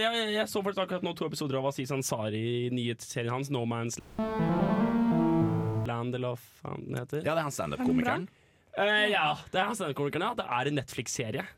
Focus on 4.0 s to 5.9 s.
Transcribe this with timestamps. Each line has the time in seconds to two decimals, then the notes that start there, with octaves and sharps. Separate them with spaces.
4.19 A3
4.39 E3
4.49 F3
4.60 G3
4.70 A3
4.80 A#3
5.12 E3
5.42 A2